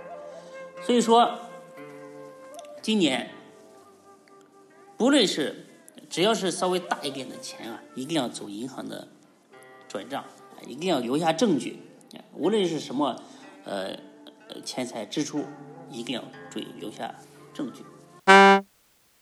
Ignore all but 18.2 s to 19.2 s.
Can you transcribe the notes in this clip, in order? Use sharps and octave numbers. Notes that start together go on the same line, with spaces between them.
G3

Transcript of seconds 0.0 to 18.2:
所以说今年不论是只要是稍微大一点的钱啊，一定要走银行的转账，一定要留下证据，无论是什么呃钱财支出，一定要注意留下。证据，